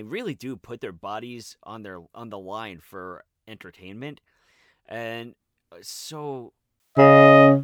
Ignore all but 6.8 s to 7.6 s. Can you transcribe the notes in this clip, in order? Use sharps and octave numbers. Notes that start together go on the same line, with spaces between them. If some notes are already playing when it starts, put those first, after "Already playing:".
C#3 D#5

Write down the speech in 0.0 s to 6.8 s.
they really do put their bodies on their on the line for entertainment, and uh, so